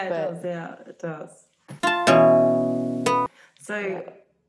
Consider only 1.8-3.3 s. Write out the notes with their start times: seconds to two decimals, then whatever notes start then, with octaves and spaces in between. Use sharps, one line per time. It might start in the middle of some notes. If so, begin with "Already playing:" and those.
1.83 F4 A5
2.07 B2 E3 C#4
3.06 B3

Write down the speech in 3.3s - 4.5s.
So yeah.